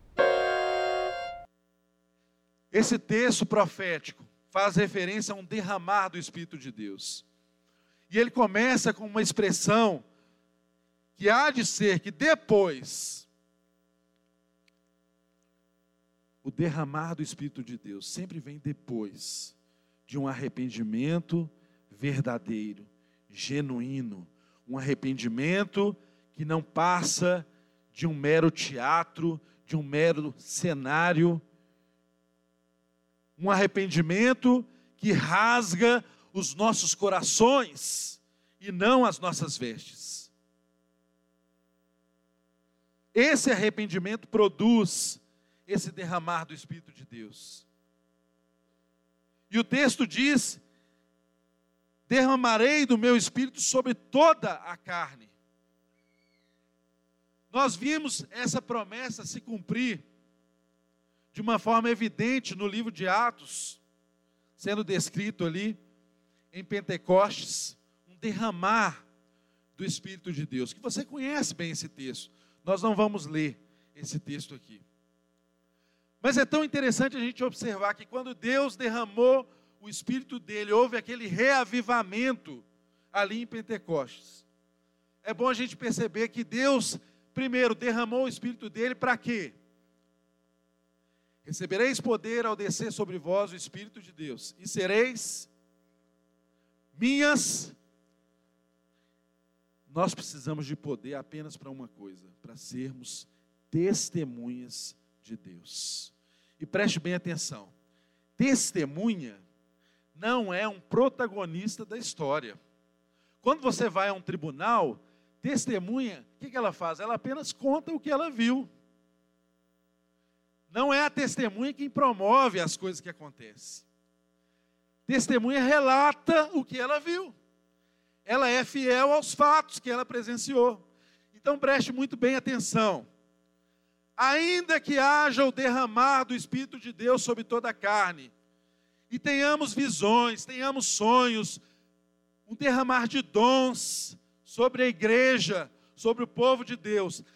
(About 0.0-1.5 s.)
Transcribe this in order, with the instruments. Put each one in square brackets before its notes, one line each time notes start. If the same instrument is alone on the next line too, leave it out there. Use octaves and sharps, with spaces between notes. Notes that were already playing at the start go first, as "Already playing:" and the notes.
[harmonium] F#4 D#5 [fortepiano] A#4 C5 C#5 [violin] F5